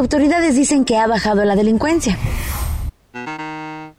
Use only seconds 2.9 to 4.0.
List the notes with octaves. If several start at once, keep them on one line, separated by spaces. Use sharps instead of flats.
B2
D#3
D#3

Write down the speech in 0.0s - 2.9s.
autoridades dicen que ha bajado la delincuencia